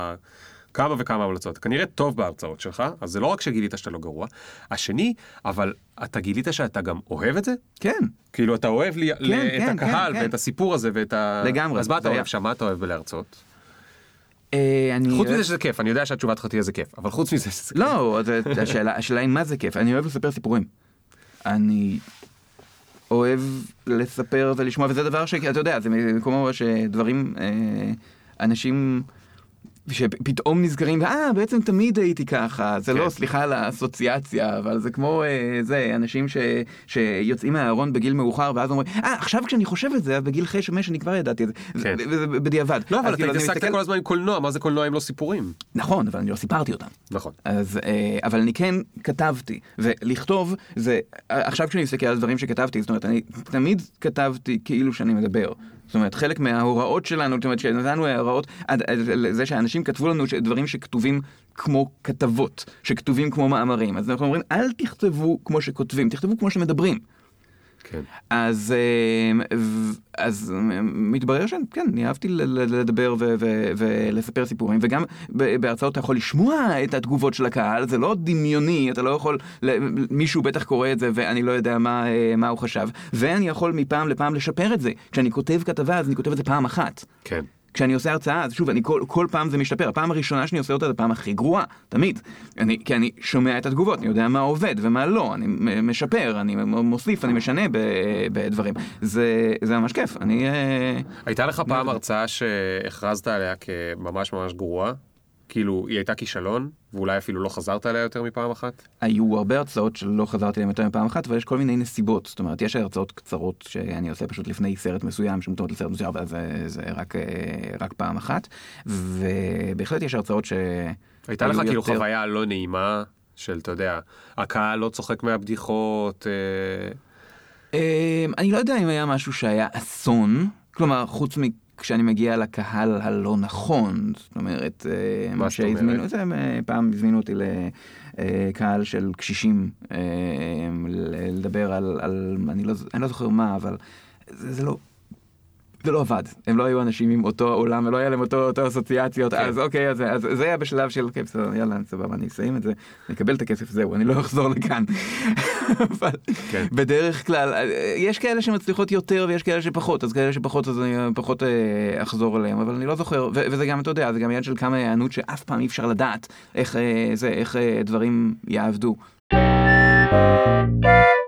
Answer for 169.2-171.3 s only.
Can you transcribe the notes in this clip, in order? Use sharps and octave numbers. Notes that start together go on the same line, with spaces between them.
B1 G4 C#5
A6
G1 C4 D#5
A#1
B4 D5 F5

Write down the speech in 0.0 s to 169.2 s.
כמה וכמה המלצות. כנראה טוב בהרצאות שלך, אז זה לא רק שגילית שאתה לא גרוע. השני, אבל אתה גילית שאתה גם אוהב את זה? כן, כאילו אתה אוהב לי, ל- כן, את הקהל כן. ואת הסיפור הזה ואת ה... לגמרי, אז מה אתה אוהב שם? מה אתה אוהב בלהרצות? אה, אני... חוץ מזה שזה כיף, אני יודע שהתשובה שלך תהיה זה כיף, אבל חוץ מזה שזה כיף. לא, השאלה, השאלה היא מה זה כיף, אני אוהב לספר סיפורים. אני אוהב לספר ולשמוע, וזה דבר שאתה יודע, זה מקום שדברים, אה, אנשים שפתאום נזכרים, אה, בעצם תמיד הייתי ככה, זה כן. לא, סליחה על האסוציאציה, אבל זה כמו אה, זה, אנשים ש, שיוצאים מהארון בגיל מאוחר, ואז אומרים, אה, עכשיו כשאני חושב את זה, אז בגיל חמש אני כבר ידעתי את זה, כן. זה- זה בדיעבד. לא, אבל אתה כאילו, התעסקת מסתכל- כל הזמן עם קולנוע, מה זה קולנוע אם לא סיפורים? נכון, אבל אני לא סיפרתי אותם. נכון. אז, אה, אבל אני כן כתבתי, ולכתוב זה, עכשיו כשאני מסתכל על דברים שכתבתי, זאת אומרת, אני תמיד כתבתי כאילו שאני מדבר. זאת אומרת, חלק מההוראות שלנו, זאת אומרת, שנתנו הערות, עד- עד לזה שאנשים כתבו לנו דברים שכתובים כמו כתבות, שכתובים כמו מאמרים. אז אנחנו אומרים, אל תכתבו כמו שכותבים, תכתבו כמו שמדברים. כן. אז, אה, אז אה, מתברר שכן, אני אהבתי לדבר ו- ו- ולספר סיפורים, וגם בהרצאות אתה יכול לשמוע את התגובות של הקהל, זה לא דמיוני, אתה לא יכול, מישהו בטח קורא את זה ואני לא יודע מה, אה, מה הוא חשב, ואני יכול מפעם לפעם לשפר את זה. כשאני כותב כתבה אז אני כותב את זה פעם אחת. כן. כשאני עושה הרצאה, אז שוב, אני כל, כל פעם זה משתפר. הפעם הראשונה שאני עושה אותה זה הפעם הכי גרועה, תמיד. אני, כי אני שומע את התגובות, אני יודע מה עובד ומה לא, אני משפר, אני מוסיף, אני משנה בדברים. זה, זה ממש כיף, אני... אה, הייתה לך פעם הרצאה שהכרזת עליה כממש ממש גרועה? כאילו, היא הייתה כישלון, ואולי אפילו לא חזרת עליה יותר מפעם אחת? היו הרבה הרצאות שלא חזרתי אליהן יותר מפעם אחת, אבל יש כל מיני נסיבות. זאת אומרת, יש הרצאות קצרות שאני עושה פשוט לפני סרט מסוים, שמותאמות לסרט מסוים, אבל זה, זה רק, אה, רק פעם אחת. ובהחלט יש הרצאות ש... הייתה לך כאילו יותר- חוויה לא נעימה של, אתה יודע, הקהל לא צוחק מהבדיחות, אה, אמ, אני לא יודע אם היה משהו שהיה אסון, כלומר, חוץ מכשאני מגיע לקהל הלא נכון, זאת אומרת, אה, מה שהזמינו? זה, אה, פעם הזמינו אותי לקהל של קשישים אה, לדבר על, על אני, לא, אני לא זוכר מה, אבל זה, זה לא... זה לא עבד, הם לא היו אנשים עם אותו עולם ולא היה להם אותו, אותו אסוציאציות, כן. אז אוקיי, אז, אז זה היה בשלב של, אוקיי, בסדר, יאללה, סבבה, אני אסיים את זה, אני אקבל את הכסף, זהו, אני לא אחזור לכאן. אבל כן. בדרך כלל, אה, יש כאלה שמצליחות יותר ויש כאלה שפחות, אז כאלה שפחות אז אני פחות אה, אחזור אליהם, אבל אני לא זוכר, ו- וזה גם, אתה יודע, זה גם עניין של כמה היענות שאף פעם אי אפשר לדעת איך אה, זה, איך אה, דברים יעבדו.